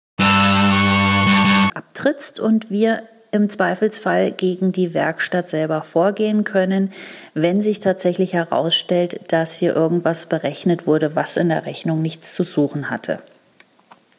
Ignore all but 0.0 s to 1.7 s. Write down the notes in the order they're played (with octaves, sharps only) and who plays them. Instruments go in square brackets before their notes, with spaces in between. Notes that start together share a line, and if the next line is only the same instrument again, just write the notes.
[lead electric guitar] G2 [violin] E6
[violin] C#6
[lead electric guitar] G2
G2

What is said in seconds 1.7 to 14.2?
abtrittst und wir im Zweifelsfall gegen die Werkstatt selber vorgehen können, wenn sich tatsächlich herausstellt, dass hier irgendwas berechnet wurde, was in der Rechnung nichts zu suchen hatte.